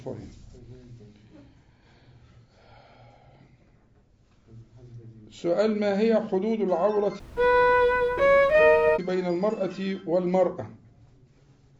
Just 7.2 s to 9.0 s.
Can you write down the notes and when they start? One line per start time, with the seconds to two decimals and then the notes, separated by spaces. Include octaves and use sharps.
7.38 B4
8.19 C#5
8.53 A#4 D#5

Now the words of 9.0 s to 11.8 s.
بين المرأة والمرأة؟